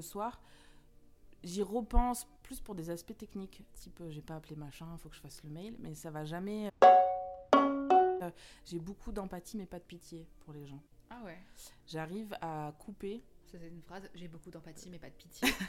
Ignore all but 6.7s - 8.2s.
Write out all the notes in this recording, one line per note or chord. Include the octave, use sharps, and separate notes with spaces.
C#5 F#5
C#4
F#4